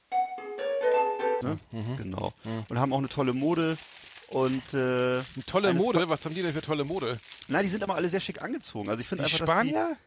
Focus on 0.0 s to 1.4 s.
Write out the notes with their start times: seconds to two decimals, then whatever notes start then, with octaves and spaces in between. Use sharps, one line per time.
0.12 F#5
0.38 G#4
0.58 A#4 C#5 D5
0.81 A4 B4 D#5
0.94 G#4 A5
1.19 G4 A4 B4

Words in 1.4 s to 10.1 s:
Ne? Mhm. Genau. Mhm. Und haben auch eine tolle Mode. Und äh, tolle Mode, was haben die denn für tolle Mode? Nein, die sind aber alle sehr schick angezogen. Also ich finde einfach, Spanier?